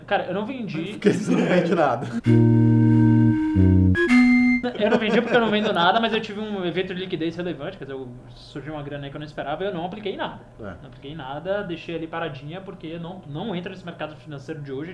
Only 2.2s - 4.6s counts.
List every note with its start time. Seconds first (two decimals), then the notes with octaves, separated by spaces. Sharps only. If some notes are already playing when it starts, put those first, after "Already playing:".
2.25 A#2 D#4
3.55 F#2
3.95 F4 G#6
4.08 B3 C7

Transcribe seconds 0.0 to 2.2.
Cara, eu não vendi. Porque você não vende nada.